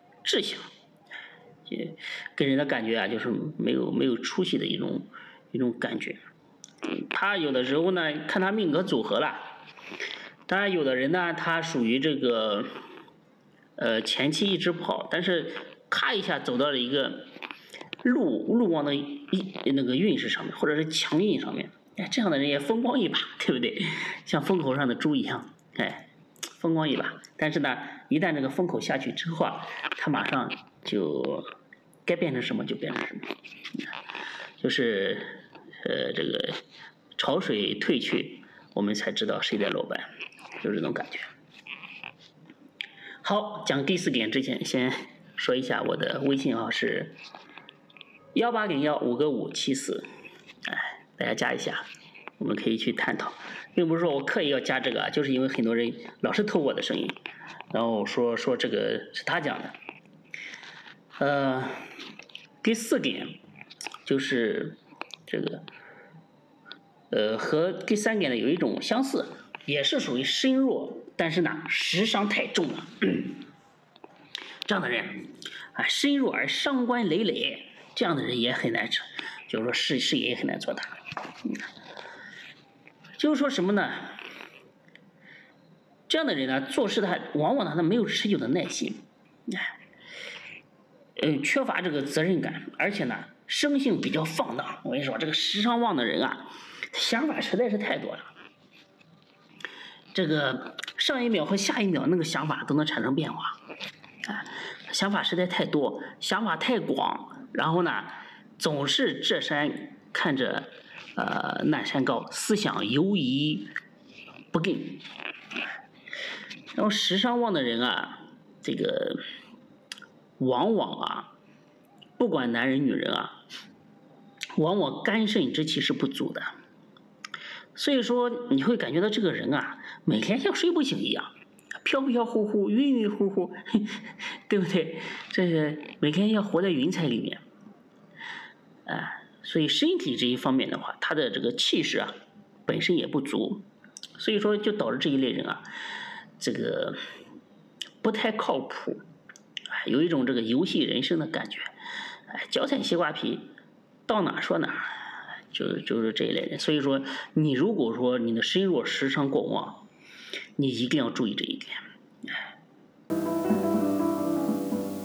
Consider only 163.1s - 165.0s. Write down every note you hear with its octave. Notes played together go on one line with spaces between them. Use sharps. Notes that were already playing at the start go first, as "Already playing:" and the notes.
Already playing: G2 E3 D#4 E4
E3 E4
F#4
G2
E4
G2
D4
E3 E4
D4
E3
C#4
G2
G2 B3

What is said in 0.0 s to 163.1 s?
志向，给人的感觉啊，就是没有没有出息的一种一种感觉。他有的时候呢，看他命格组合了。当然，有的人呢，他属于这个，呃，前期一直不好，但是咔一下走到了一个路路旺的一那个运势上面，或者是强运上面，哎，这样的人也风光一把，对不对？像风口上的猪一样，哎，风光一把。但是呢，一旦这个风口下去之后啊，它马上就该变成什么就变成什么，就是呃，这个潮水退去，我们才知道谁在落败。就这种感觉。好，讲第四点之前，先说一下我的微信号是幺八零幺五个五七四，哎，大家加一下，我们可以去探讨。并不是说我刻意要加这个，就是因为很多人老是偷我的声音，然后说说这个是他讲的。呃，第四点就是这个，呃，和第三点呢有一种相似。也是属于身弱，但是呢，食伤太重了。这样的人啊，身弱而伤官累累，这样的人也很难成，就是说事事业也很难做大。就是说什么呢？这样的人呢，做事他往往呢，他没有持久的耐心，哎，嗯，缺乏这个责任感，而且呢，生性比较放荡。我跟你说，这个时尚旺的人啊，想法实在是太多了。这个上一秒和下一秒那个想法都能产生变化，啊，想法实在太多，想法太广，然后呢，总是这山看着呃难山高，思想游移不定。然后时尚旺的人啊，这个往往啊，不管男人女人啊，往往肝肾之气是不足的。所以说，你会感觉到这个人啊，每天像睡不醒一样，飘飘忽忽、晕晕乎乎，对不对？这是每天要活在云彩里面，啊，所以身体这一方面的话，他的这个气势啊，本身也不足，所以说就导致这一类人啊，这个不太靠谱，有一种这个游戏人生的感觉，哎，脚踩西瓜皮，到哪说哪。就就是这一类人，所以说你如果说你的身弱时伤过旺，你一定要注意这一点。